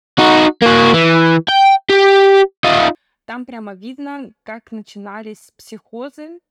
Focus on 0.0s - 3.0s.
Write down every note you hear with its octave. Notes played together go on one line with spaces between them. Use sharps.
D#4 F#4
A#3 F#4
E3
G5
G4
D#4 F4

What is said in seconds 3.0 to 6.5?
Там прямо видно, как начинались психозы.